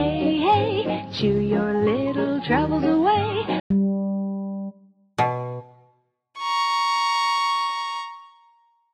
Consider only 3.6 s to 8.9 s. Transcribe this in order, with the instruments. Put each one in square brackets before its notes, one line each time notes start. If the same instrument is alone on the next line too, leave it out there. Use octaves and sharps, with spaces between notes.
[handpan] G3
[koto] B2
[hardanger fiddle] A#5 C#6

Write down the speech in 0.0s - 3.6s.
hey, chew your little troubles away.